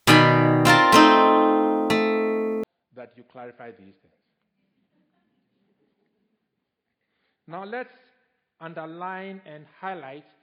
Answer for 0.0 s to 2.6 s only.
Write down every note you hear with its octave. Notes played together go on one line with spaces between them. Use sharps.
B2 D#3 D5 G#5 B5
C4 F4 A#4 A5
A3 C4 D#4
A3